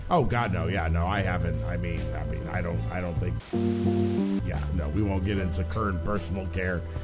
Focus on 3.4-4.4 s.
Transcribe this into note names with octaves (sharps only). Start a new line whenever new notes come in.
G2 G3 A#3 F4
G2 G3 A#3 F4
G3 D4